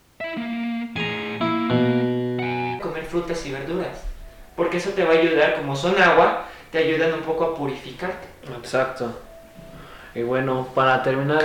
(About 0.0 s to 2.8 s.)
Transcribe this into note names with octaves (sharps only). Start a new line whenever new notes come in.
E4 E5
A#3
A2 G#4 G#5 A#5
A#3 E4
B2
F#5 G#5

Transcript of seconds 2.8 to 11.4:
comer frutas y verduras. Porque eso te va a ayudar, como son agua, te ayudan un poco a purificarte. Exacto. Y bueno, para terminar